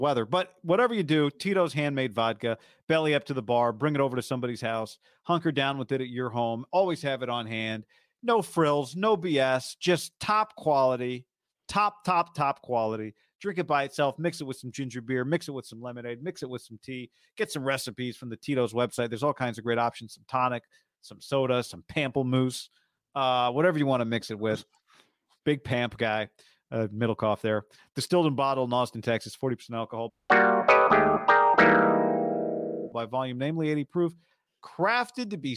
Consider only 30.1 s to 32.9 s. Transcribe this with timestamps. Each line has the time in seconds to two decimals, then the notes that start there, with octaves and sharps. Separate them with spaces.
30.30 G3 A#3 F4 F#4 D5 F#5
30.68 G4 A4 B4 C#5 D#5
30.90 D#2 G#3 A3 G4 G#4
31.28 G#4 A#4 D5 G5 A#5
31.58 E3 G3 G#3 A#3 D#4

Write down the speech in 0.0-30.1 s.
weather. But whatever you do, Tito's handmade vodka, belly up to the bar, bring it over to somebody's house, hunker down with it at your home. Always have it on hand. No frills, no BS, just top quality, top, top, top quality. Drink it by itself, mix it with some ginger beer, mix it with some lemonade, mix it with some tea. Get some recipes from the Tito's website. There's all kinds of great options some tonic, some soda, some pamplemousse, uh, whatever you want to mix it with. Big Pamp guy uh, Middlekauff there. Distilled and bottled in Austin, Texas, 40% alcohol